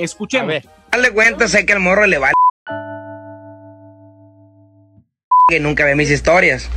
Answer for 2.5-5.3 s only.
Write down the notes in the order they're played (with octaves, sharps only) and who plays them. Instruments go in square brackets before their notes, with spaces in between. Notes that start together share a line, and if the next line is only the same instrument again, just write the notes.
[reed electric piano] G#2 D4 E5 A5 F#6